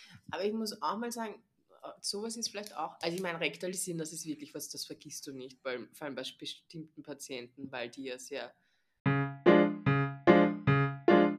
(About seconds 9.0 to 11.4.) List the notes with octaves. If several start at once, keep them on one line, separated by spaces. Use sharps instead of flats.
C#3
F3 G#3 D4 F4
C#3
F3 G#3 D4 F4
C#3
F3 G#3 D4 F4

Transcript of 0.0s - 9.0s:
Aber ich muss auch mal sagen, äh, sowas ist vielleicht auch, also ich meine, rektalisieren, das ist wirklich was, das vergisst du nicht, weil, vor allem bei bestimmten Patienten, weil die ja sehr,